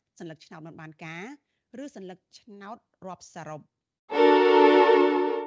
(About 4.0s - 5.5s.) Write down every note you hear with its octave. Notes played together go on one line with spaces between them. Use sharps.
D4 F#4 A4 A#4